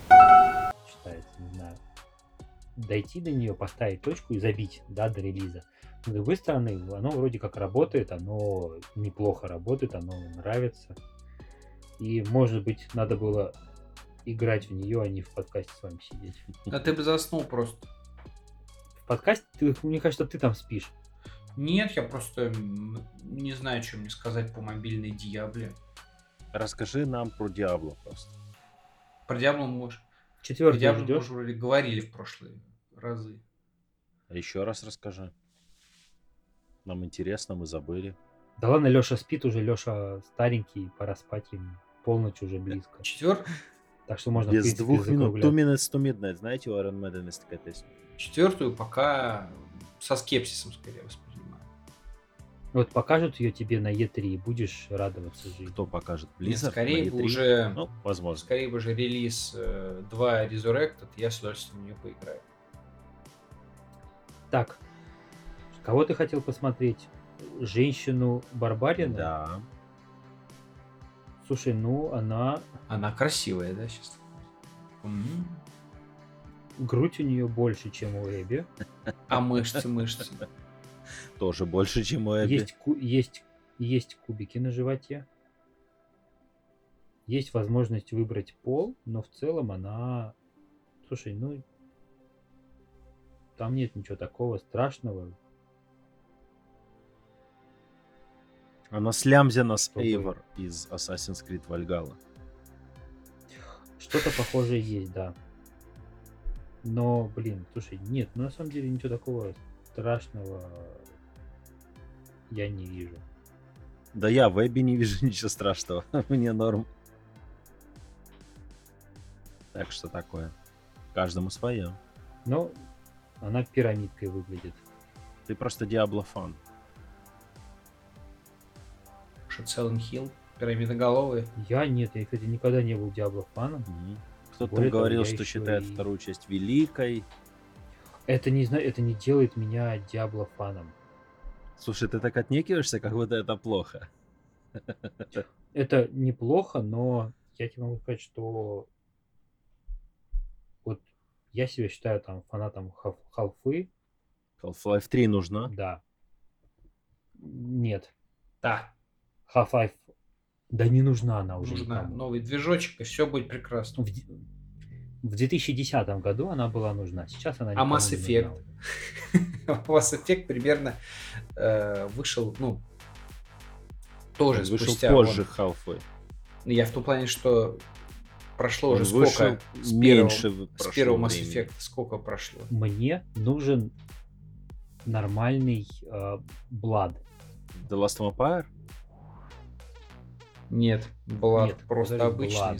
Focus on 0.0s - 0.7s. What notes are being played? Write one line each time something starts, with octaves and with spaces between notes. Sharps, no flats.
F#5
E6
F#5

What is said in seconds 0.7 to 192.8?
считается, не знаю. Дойти до нее, поставить точку и забить, да, до релиза. С другой стороны, оно вроде как работает, оно неплохо работает, оно нравится. И, может быть, надо было играть в нее, а не в подкасте с вами сидеть. Да ты бы заснул просто. В подкасте, ты, мне кажется, ты там спишь. Нет, я просто не знаю, что мне сказать по мобильной Диабле. Расскажи нам про Диабло просто. Про Диабло мы Четвертый мы ждешь? уже говорили в прошлые разы. А еще раз расскажи. Нам интересно, мы забыли. Да ладно, Леша спит уже, Леша старенький, пора спать ему. Полночь уже близко. Четвер... Так что можно, Без принципе, двух минут. Two minutes to midnight. Знаете, у Iron Maiden есть такая песня? Четвертую пока со скепсисом скорее воспринимаю. Вот покажут ее тебе на Е3, и будешь радоваться жизни. Кто покажет? Нет, Blizzard? скорее бы E3? уже... Ну, возможно. Скорее бы уже релиз э, 2 Resurrected, я с удовольствием в нее поиграю. Так, кого ты хотел посмотреть? Женщину Барбарина? Да. Слушай, ну она... Она красивая, да, сейчас? Грудь у нее больше, чем у Эбби. А мышцы, мышцы. Тоже больше, чем у Эбби. Есть, ку- есть, есть кубики на животе. Есть возможность выбрать пол, но в целом она... Слушай, ну... Там нет ничего такого страшного. Она слямзена с. Эйвор из Assassin's Creed Valhalla. Что-то похожее есть, да. Но, блин, слушай, нет, ну на самом деле ничего такого страшного я не вижу. Да я в Эбби не вижу ничего страшного. Мне норм. Так что такое. Каждому свое. Но она пирамидкой выглядит. Ты просто Диабло фан. Что Silent Hill, пирамидоголовые. Я нет, я, кстати, никогда не был Диабло фаном. Кто-то говорил, что считает и- вторую часть великой. Это не, зна- это не делает меня Диабло фаном. Слушай, ты так отнекиваешься, как будто это плохо. Это неплохо, но я тебе могу сказать, что вот я себя считаю там фанатом халфы, Half-Life 3 нужна. да. Нет. Да, Half-Life, да не нужна она уже нужна никому. новый движочек, и все будет прекрасно. В, в 2010 году она была нужна, сейчас она А Mass не нужна Effect? уже. Mass Effect примерно э, вышел, ну, тоже Он вышел спустя... позже вон- Half-Life. Я в том плане, что прошло Он уже сколько с меньше первого, в- с прошло первого Mass времени. Effect, сколько прошло? Мне нужен нормальный э, Blood. The Last Vampire? Нет, была Нет, просто обычный Blood.